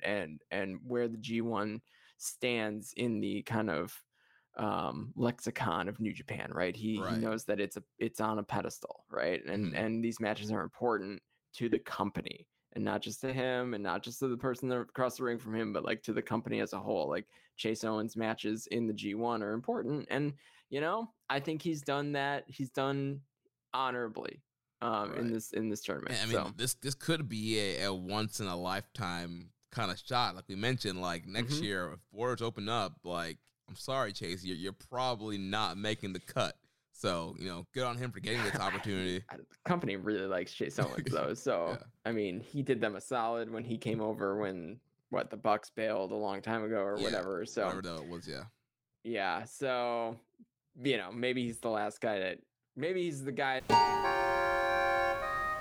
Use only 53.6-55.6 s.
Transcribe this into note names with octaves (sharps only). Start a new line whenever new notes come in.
G4 F#5 G#5 A#5
F4 C#5 G5
D#5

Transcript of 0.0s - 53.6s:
and and where the G1 stands in the kind of um, lexicon of New Japan, right? He, right. he knows that it's a it's on a pedestal, right? And mm. and these matches are important to the company and not just to him and not just to the person across the ring from him, but like to the company as a whole. Like Chase Owens matches in the G1 are important. And, you know, I think he's done that. He's done honorably um, right. in this in this tournament. I mean, so. this this could be a, a, once in a lifetime kind of shot. Like we mentioned, like next mm-hmm. year, if borders open up, like I'm sorry, Chase, you're, you're probably not making the cut. So you know, good on him for getting this opportunity. the company really likes Chase Owens though, so yeah. I mean, he did them a solid when he came over when what the Bucks bailed a long time ago or yeah, whatever. So whatever was, yeah, yeah. So you know, maybe he's the last guy that maybe he's the guy